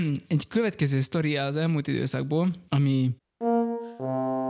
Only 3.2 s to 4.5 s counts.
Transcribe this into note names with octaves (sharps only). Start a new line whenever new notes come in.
A#3
C3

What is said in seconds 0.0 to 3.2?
egy következő sztori az elmúlt időszakból, ami